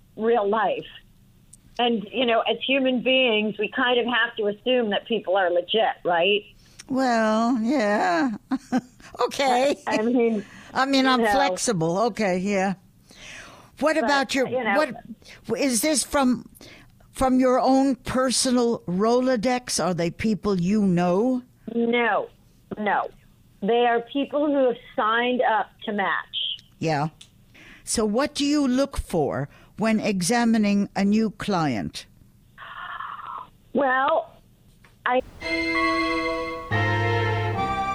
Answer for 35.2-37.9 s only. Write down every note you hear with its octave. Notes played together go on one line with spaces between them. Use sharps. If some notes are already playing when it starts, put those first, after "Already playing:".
E4 B4 E5 C7
C#6 B6
G#2 F4 A4 A#4 C5 A#6
C2 G4 D6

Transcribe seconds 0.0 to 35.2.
real life. And you know, as human beings, we kind of have to assume that people are legit, right? Well, yeah. okay. I mean, I mean, I'm No. flexible. Okay, yeah. What about your you know- what is this from from your own personal Rolodex? Are they people you know? no, no, they are people who have signed up to match. Yeah. So what do you look for when examining a new client? Well, I